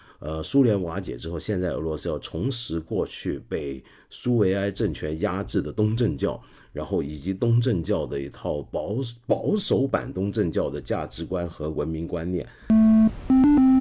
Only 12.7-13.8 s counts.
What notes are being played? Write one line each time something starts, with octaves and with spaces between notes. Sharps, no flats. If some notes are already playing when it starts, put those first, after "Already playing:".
Already playing: A3
C4
D4
C4